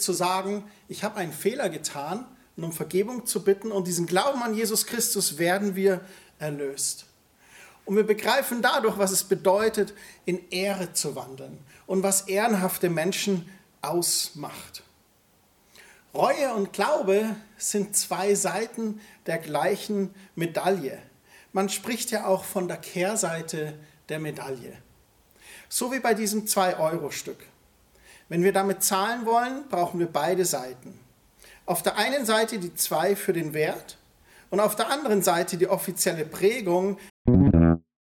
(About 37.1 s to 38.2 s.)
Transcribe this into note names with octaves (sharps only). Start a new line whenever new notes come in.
B2
F#2
C#3
G#2
E2